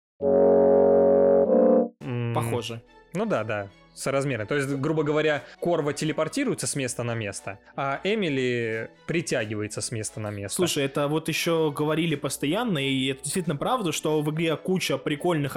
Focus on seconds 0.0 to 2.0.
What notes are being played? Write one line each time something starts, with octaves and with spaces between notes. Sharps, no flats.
F#2 A#3 G#4 C#5
G3 A3 A#3 D4 B4 C5